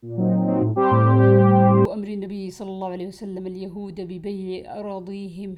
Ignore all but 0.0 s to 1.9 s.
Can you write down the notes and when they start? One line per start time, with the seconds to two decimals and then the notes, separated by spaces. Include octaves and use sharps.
0.02 A#2
0.17 F#3 C4 D#4
0.32 A#2
0.47 F#3 C4 D#4
0.61 A2
0.76 G3 C4 G4 C5
0.91 A2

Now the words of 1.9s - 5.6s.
أمر النبي صلى الله عليه وسلم اليهود ببيع أراضيهم